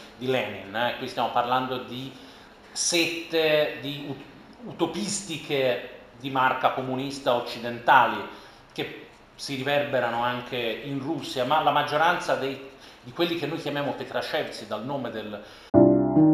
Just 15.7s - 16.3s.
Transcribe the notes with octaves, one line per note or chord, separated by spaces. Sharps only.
C2 D4 F4
D#3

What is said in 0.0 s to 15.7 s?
di Lenin, eh? qui stiamo parlando di sette di utopistiche di marca comunista occidentali che si riverberano anche in Russia, ma la maggioranza dei, di quelli che noi chiamiamo Petrashevsi dal nome del,